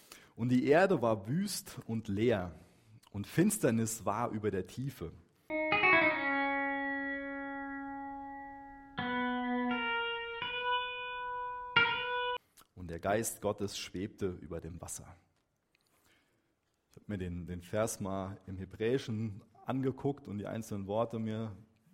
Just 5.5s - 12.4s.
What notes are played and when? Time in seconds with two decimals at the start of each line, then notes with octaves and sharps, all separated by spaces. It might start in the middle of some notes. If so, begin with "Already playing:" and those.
Already playing: D#4
5.72 G#4
5.83 F#4
5.93 E4
6.01 D#4
6.11 C#4
8.99 B3
9.71 A#4
10.42 B4
11.77 A#4
11.85 B4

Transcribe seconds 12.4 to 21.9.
und der Geist Gottes schwebte über dem Wasser. Ich habe mir den, den Vers mal im Hebräischen angeguckt und die einzelnen Worte mir